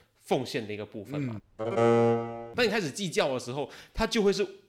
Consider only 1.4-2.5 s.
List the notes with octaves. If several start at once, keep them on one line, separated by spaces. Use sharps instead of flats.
A2
A#2
G3
A#2